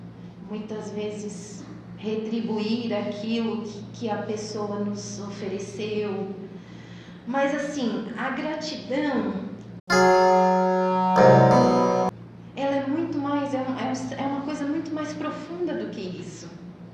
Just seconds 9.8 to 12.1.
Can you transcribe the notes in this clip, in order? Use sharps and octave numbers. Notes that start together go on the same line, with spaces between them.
F#3 F4 G#4
C2 G#2
B2